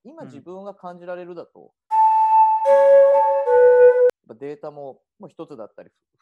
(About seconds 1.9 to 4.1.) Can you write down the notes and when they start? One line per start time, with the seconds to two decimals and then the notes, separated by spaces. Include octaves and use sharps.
1.91 A5
2.66 C#5
3.14 A5
3.46 B4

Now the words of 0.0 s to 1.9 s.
今自分が感じられるだと、